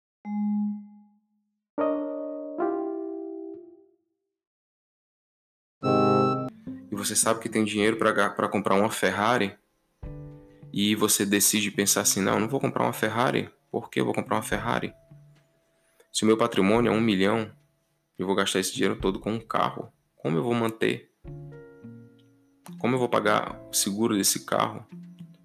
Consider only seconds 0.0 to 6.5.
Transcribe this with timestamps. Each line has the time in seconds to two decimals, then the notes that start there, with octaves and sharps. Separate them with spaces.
0.25 G#3
1.78 D4 A#4 C#5 D#5
2.58 E4 F4 G4
5.84 G#2 C3 D#3 E6